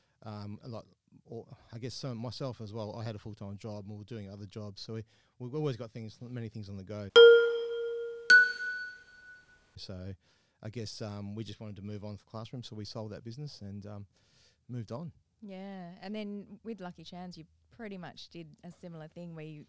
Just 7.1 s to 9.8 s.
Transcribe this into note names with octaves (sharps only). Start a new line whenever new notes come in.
A#4
F#6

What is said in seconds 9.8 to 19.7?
So I guess um, we just wanted to move on for classroom, so we sold that business and um, moved on. Yeah, and then with Lucky Chan's, you pretty much did a similar thing where you,